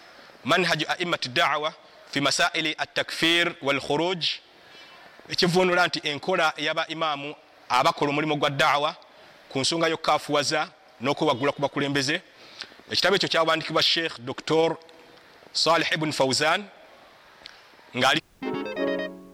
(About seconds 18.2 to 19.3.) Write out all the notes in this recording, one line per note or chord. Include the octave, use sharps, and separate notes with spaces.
G#3 C4 D#4 F#4 A4
C#4
C5
F#3 C#4 E4 G#4 C#5 D#5
D#5
D#5